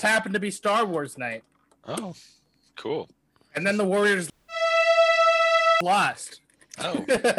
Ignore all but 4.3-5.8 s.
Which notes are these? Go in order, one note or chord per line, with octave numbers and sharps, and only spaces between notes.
E5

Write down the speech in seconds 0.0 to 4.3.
happened to be Star Wars night. Oh, cool. And then the Warriors